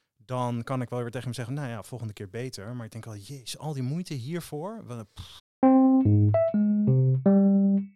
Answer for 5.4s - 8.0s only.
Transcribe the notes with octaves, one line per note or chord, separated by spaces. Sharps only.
C4
G#2
E5
G#3
C3
G3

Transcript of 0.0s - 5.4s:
dan kan ik wel weer tegen hem zeggen, nou ja, volgende keer beter. Maar ik denk al, jezus, al die moeite hiervoor. Wel,